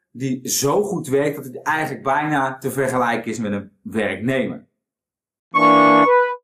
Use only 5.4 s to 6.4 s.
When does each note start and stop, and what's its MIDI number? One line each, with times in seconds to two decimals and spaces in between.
5.55 5.99 52
5.55 5.99 58
5.55 5.99 62
5.55 6.07 85
6.05 6.28 71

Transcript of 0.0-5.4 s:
die zo goed werkt dat het eigenlijk bijna te vergelijken is met een werknemer.